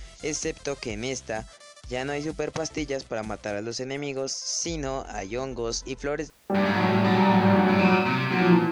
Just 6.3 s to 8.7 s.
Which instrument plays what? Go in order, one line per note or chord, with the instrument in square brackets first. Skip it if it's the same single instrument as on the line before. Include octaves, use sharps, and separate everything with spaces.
[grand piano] G3
[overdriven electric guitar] G2
G#2
[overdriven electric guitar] A2 [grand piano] F#3
[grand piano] G3
[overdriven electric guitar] B2 [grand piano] F#3
[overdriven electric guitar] A#2 [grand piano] G3
[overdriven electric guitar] A2 [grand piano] F#3
[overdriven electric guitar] G#2 [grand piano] G3
[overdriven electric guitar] G2 [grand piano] F#3
[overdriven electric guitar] A2 [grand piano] G3
[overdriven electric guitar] A#2 [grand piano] F#3
[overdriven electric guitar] C3
[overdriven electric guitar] A#2 [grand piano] F#3
[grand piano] F3
E3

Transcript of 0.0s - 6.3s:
excepto que en esta ya no hay super pastillas para matar a los enemigos, sino hay hongos y flores